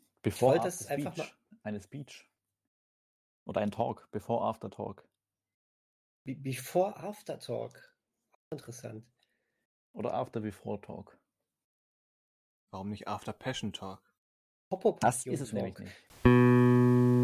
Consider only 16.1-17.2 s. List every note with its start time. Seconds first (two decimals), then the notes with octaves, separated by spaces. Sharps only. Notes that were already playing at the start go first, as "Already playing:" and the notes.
16.25 B2